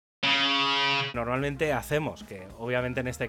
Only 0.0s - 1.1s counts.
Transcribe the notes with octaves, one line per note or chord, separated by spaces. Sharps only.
C#3